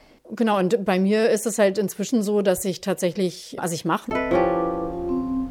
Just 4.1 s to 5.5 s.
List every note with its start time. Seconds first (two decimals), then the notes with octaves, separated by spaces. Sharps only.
4.11 C4 A4 B4 D#5 E5
4.31 F3 C#4 E4 G4 B4 D6
4.93 F4
5.09 C4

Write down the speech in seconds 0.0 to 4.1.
Genau, und bei mir ist es halt inzwischen so, dass ich tatsächlich, also ich mache